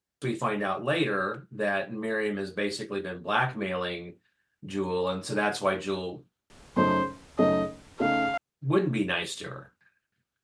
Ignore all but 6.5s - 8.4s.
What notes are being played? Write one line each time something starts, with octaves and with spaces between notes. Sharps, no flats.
F#2 C#3 A3 D#4 C5
F#2 C#3 A3 D#4 D#5
C#3 A3 D#4 F5